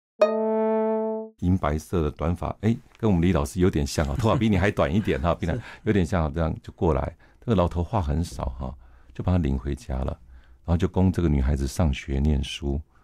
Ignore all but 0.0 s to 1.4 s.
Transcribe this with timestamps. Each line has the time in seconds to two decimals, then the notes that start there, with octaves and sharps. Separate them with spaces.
0.21 A3 D#5